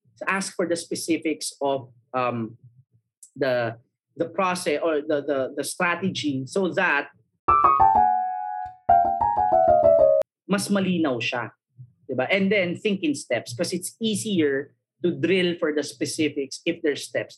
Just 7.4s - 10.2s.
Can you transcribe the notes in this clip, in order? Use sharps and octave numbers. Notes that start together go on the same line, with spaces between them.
D6 E6
C#6 D#6
G5 A5
F#5 G#5
F5 G5
F5 G5
G#5 A#5
F#5 G#5
E5 F#5
D#5 F5
D5 E5
C#5 D#5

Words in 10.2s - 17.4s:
mas malinaw siya. Diba? And then think in steps because it's easier to drill for the specifics if there's steps.